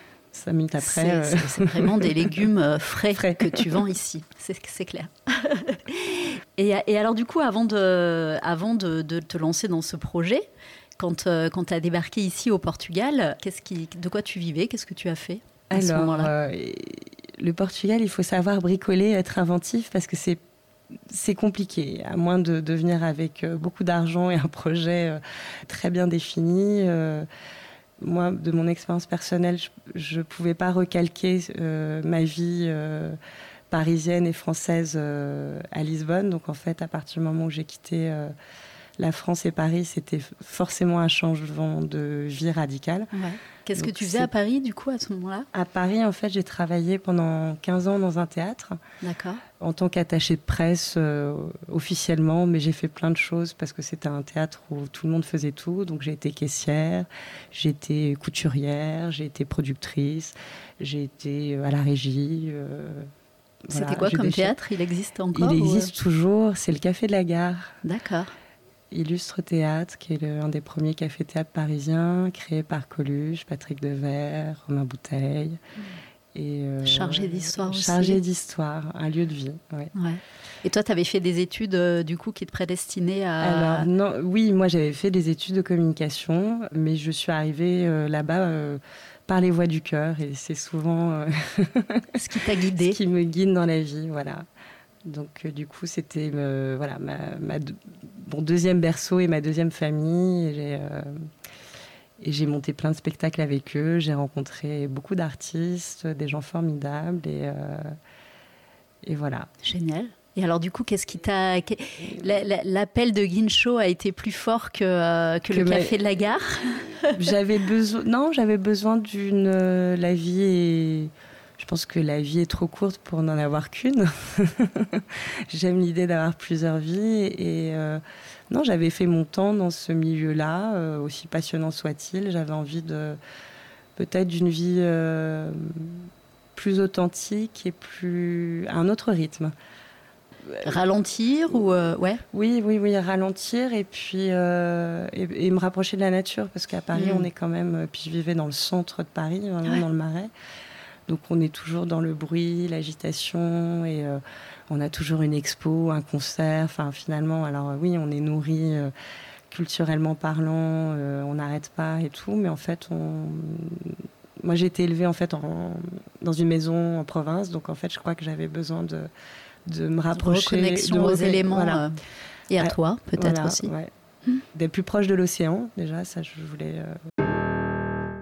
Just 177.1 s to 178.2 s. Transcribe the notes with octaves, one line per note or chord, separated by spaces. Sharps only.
D#1